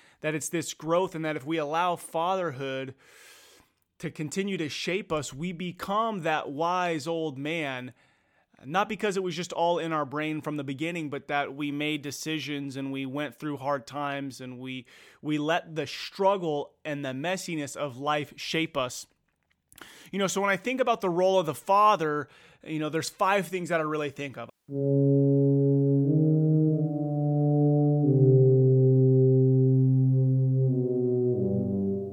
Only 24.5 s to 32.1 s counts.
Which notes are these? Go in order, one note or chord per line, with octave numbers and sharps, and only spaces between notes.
C#3
D#3
D3
C3
B2
G2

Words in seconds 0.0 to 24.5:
That it's this growth and that if we allow fatherhood to continue to shape us, we become that wise old man. Not because it was just all in our brain from the beginning, but that we made decisions and we went through hard times and we we let the struggle and the messiness of life shape us. You know, so when I think about the role of the father, you know, there's five things that I really think of.